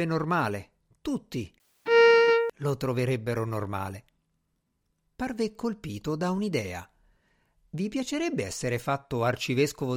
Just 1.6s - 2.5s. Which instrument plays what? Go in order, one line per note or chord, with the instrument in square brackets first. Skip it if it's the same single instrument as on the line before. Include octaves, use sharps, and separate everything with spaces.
[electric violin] A#4